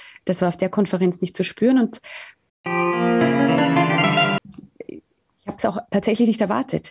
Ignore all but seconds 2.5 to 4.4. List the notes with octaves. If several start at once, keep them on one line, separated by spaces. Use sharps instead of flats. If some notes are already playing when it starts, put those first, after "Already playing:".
F3 G4
A#3
C#3 E4
C#4
E3
D4
D3 F4
G4
F5
G3 E5
F5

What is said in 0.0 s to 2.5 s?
das war auf der Konferenz nicht zu spüren und